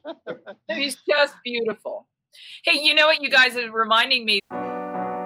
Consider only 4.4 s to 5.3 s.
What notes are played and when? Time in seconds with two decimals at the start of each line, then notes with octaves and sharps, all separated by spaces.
4.50 B2 F#3 B3 D4
4.94 B2 F#3 B3 D4